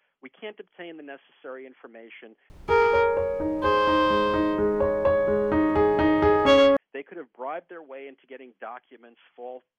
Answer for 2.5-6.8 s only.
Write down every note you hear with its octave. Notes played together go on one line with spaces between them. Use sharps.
G#4 A#4
C#5
C#5
D#4
G#4 C5
D#4
G#3
D#4
G#3
C#5
C#5
G#3
D#4
G#4
D#4
G#4
C#4 C#5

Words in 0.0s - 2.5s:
We can't obtain the necessary information.